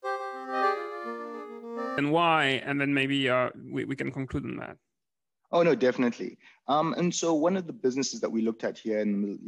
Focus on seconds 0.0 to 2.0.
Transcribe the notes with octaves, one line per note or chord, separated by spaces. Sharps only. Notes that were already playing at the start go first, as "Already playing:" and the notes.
G4 C5
G4
C4
G4
D#5
G#4 D5
F4
F4
A#3
D4
G#4
A#3
A#3
C4 D5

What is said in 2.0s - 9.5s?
and why, and then maybe uh, we we can conclude on that. Oh no, definitely. Um, and so one of the businesses that we looked at here in the Middle